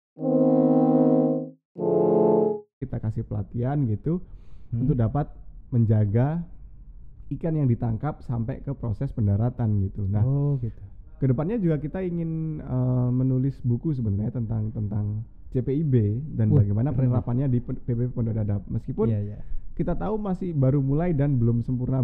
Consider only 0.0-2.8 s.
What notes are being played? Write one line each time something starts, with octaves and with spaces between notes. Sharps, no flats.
D#3 B3 C4
A2 D3 F3 A3 G#4 A4